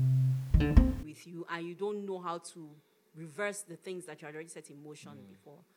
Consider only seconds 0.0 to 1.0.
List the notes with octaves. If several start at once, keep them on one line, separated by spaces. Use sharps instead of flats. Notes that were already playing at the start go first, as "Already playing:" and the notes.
Already playing: C3
D#3
D3
C4